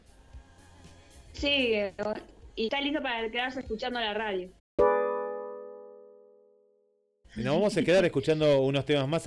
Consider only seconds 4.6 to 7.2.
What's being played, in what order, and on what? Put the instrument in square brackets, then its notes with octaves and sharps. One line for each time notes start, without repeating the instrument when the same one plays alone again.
[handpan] G#4 B4 D5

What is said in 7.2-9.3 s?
Nos vamos a quedar escuchando unos temas más.